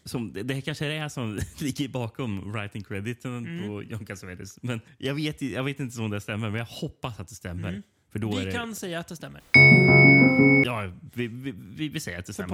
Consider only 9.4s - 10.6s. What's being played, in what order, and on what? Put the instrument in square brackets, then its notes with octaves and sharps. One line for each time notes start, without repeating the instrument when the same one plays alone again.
[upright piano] C#2 [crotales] C#7
[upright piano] F#3
C#2
C#3
C4
C#3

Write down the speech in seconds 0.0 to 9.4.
Som, det, det kanske är det här som ligger bakom writing crediten Mm. på John Cassavetes. Men jag vet, jag vet inte om det stämmer, men jag hoppas att det stämmer. För då. Vi det, kan säga att det stämmer.